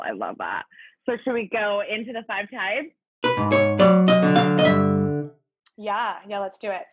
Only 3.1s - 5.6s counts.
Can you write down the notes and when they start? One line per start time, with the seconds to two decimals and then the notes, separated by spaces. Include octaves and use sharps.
3.24 B4
3.37 G#2
3.52 C#5
3.79 F#3 D5
4.08 D#5
4.23 D3
4.36 F5
4.59 D#5
4.65 G2 E5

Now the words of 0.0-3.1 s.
I love that. So, should we go into the five types?